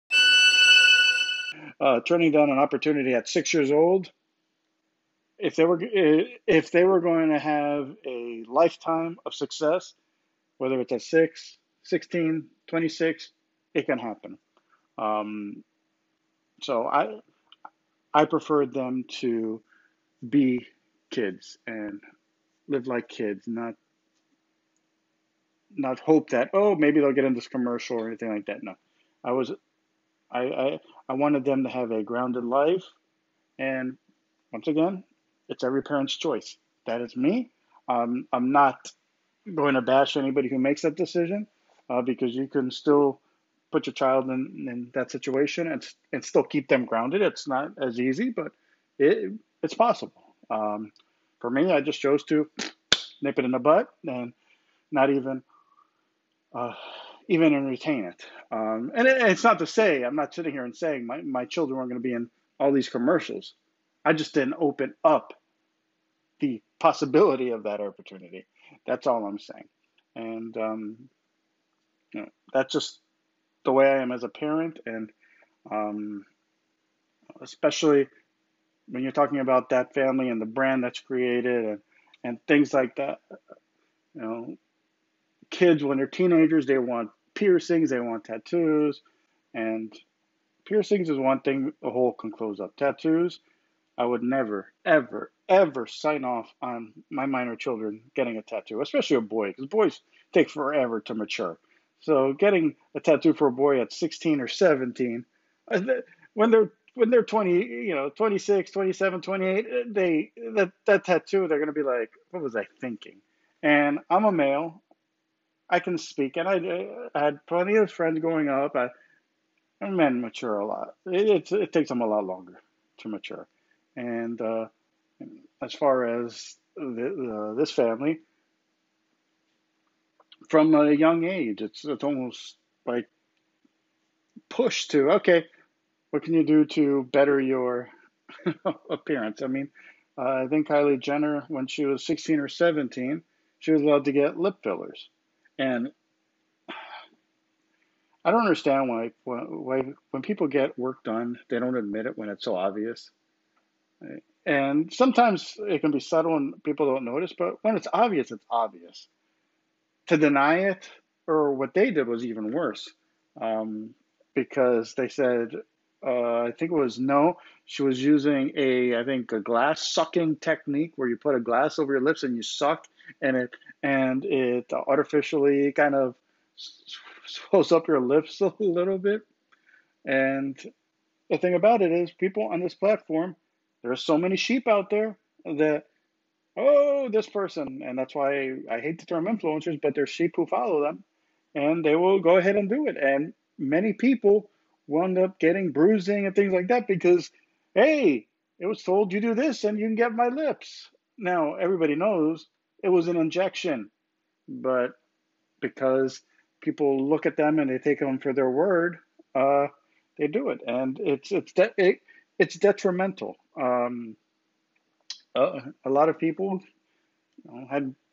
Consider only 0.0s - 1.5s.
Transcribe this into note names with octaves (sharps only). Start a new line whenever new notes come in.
F#6 E7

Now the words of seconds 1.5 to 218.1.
uh, turning down an opportunity at six years old if they were if they were going to have a lifetime of success, whether it's at 6, 16, 26, it can happen. Um, so I I preferred them to be kids and live like kids, not not hope that oh maybe they'll get in this commercial or anything like that. No, I was I I, I wanted them to have a grounded life, and once again, it's every parent's choice. That is me. Um, I'm not going to bash anybody who makes that decision uh, because you can still put your child in, in that situation and, and still keep them grounded. It's not as easy, but it, it's possible. Um, for me, I just chose to nip it in the butt and not even uh, even entertain it. Um, and it, it's not to say I'm not sitting here and saying my, my children are going to be in all these commercials. I just didn't open up the possibility of that opportunity. That's all I'm saying. And um, you know, that's just the way I am as a parent, and um, especially when you're talking about that family and the brand that's created and, and things like that. You know, kids when they're teenagers, they want piercings, they want tattoos, and piercings is one thing the hole can close up. Tattoos, I would never, ever, ever sign off on my minor children getting a tattoo, especially a boy, because boys take forever to mature. So getting a tattoo for a boy at 16 or 17, uh, when they're when they're 20, you know, 26, 27, 28, uh, they that that tattoo they're to be like, what was I thinking? And I'm a male. I can speak, and I, I had plenty of friends growing up. I, men mature a lot. It, it, it takes them a lot longer to mature. And uh, as far as the, uh, this family, from a young age, it's it's almost like push to okay, what can you do to better your appearance? I mean, uh, I think Kylie Jenner, when she was 16 or 17, she was allowed to get lip fillers, and I don't understand why why when people get work done, they don't admit it when it's so obvious. And sometimes it can be subtle and people don't notice, but when it's obvious, it's obvious. To deny it, or what they did was even worse, um, because they said, uh, I think it was no, she was using a, I think a glass sucking technique where you put a glass over your lips and you suck, and it and it artificially kind of swells up your lips a little bit. And the thing about it is, people on this platform there are so many sheep out there that oh this person and that's why I hate the term influencers but there's sheep who follow them and they will go ahead and do it. And many people wind up getting bruising and things like that because hey it was told you do this and you can get my lips. Now everybody knows it was an injection but because people look at them and they take them for their word uh, they do it. And it's it's de- it, it's detrimental um, a, a, lot of people you know, had